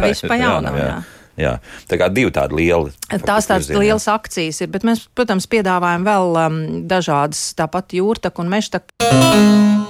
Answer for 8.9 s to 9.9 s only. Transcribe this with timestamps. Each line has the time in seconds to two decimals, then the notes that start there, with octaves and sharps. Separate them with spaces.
9.00 A#3
9.11 C3
9.21 E4
9.32 G#3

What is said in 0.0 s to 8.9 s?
viss pa jaunam, jā. jā. Jā, tā kā divi tādi lieli. Tās tādas lielas akcijas ir, bet mēs, protams, piedāvājam vēl um, dažādas, tāpat jūrtaku un mežtaku